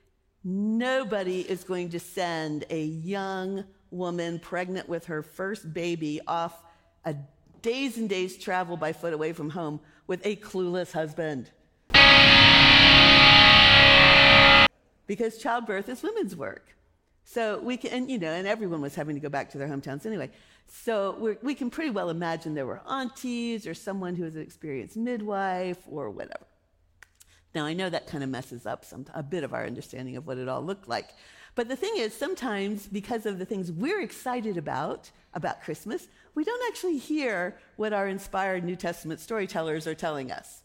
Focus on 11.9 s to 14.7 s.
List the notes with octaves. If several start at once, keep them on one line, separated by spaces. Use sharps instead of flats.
C#4 D#4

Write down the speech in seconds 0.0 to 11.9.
Nobody is going to send a young woman pregnant with her first baby off a days and days travel by foot away from home with a clueless husband